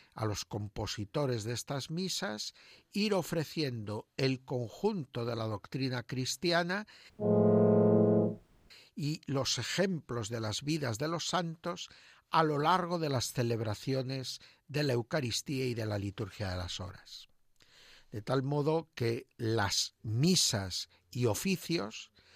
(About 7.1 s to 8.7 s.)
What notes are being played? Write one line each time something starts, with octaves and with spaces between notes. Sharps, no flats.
A2 E3 F3 G#3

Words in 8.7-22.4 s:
y los ejemplos de las vidas de los santos a lo largo de las celebraciones de la Eucaristía y de la liturgia de las horas. De tal modo que las misas y oficios